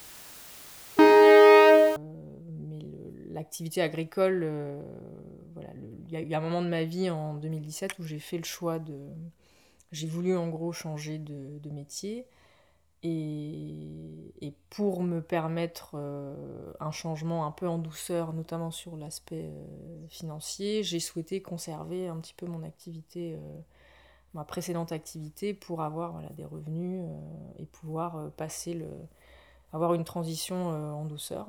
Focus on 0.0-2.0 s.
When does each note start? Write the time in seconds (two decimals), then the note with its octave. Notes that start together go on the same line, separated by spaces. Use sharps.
0.99 D#4 G#4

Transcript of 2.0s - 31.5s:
mais l'activité agricole, voilà, il y a eu un moment de ma vie en 2017 où j'ai fait le choix de j'ai voulu en gros changer de, métier. Et, pour me permettre euh, un changement un peu en douceur, notamment sur l'aspect euh, financier, j'ai souhaité conserver un petit peu mon activité, euh, ma précédente activité, pour avoir des revenus et pouvoir passer le, avoir une transition en douceur.